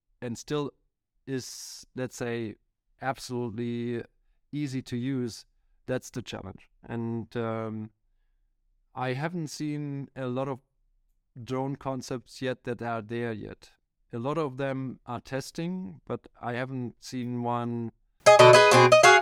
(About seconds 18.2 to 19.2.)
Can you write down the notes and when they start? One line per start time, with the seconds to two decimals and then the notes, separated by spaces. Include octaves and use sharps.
18.26 G#4 D#5
18.39 B2 D3 A4 D#5
18.53 G#4 B4 D#5
18.71 B2 C4 G#4
18.92 D#5
19.03 F#4 G#4 F5